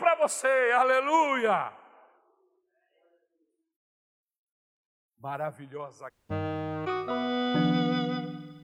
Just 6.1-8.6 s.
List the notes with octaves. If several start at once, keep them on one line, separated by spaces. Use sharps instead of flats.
G2 D#3
F#4 D6 D#6
B3 B4 E5
D#3 F3 D4